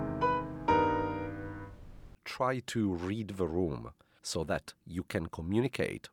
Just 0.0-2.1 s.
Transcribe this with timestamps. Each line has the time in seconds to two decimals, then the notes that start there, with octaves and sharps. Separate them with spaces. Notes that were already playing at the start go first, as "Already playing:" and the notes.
Already playing: E2 C3 D#3 G#3
0.21 B4 B5
0.68 G2 D#3 G3 B3 D#4 A#4 A#5